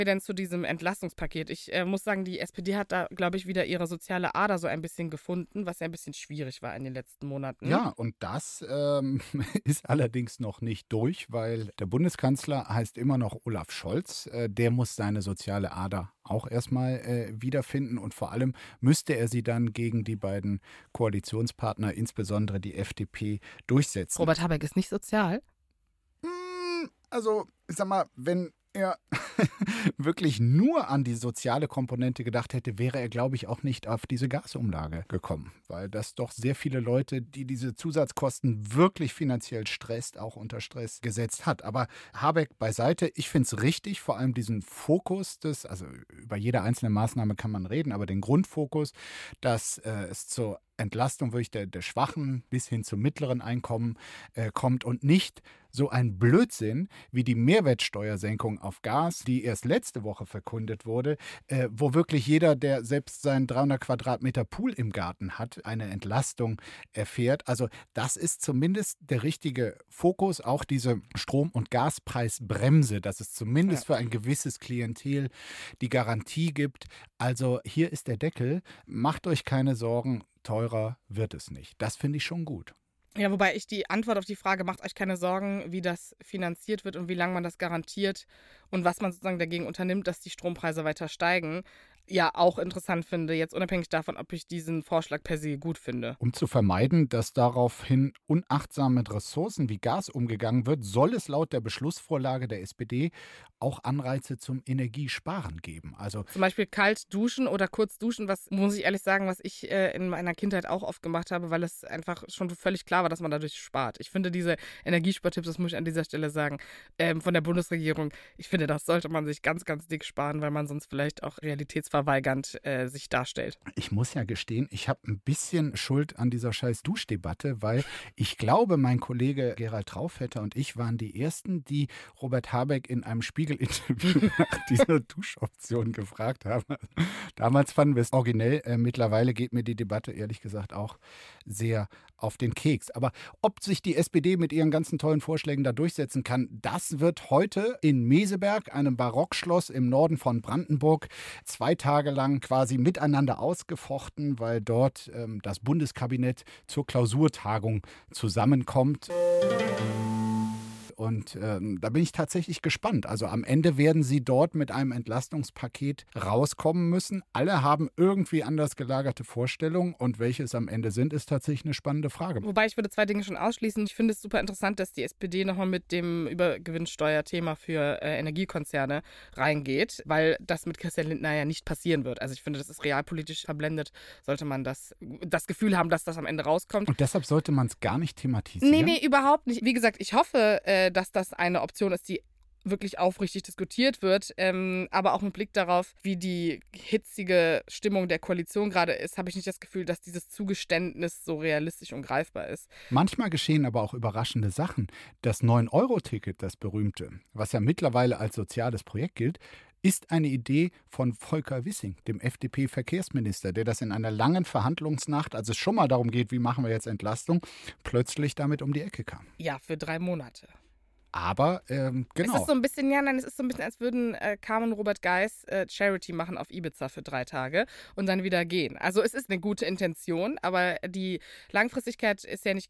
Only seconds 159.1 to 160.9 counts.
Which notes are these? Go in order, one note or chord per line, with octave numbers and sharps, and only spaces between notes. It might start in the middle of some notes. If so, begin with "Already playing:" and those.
Already playing: F3
G3
A#3
A3
G3
A2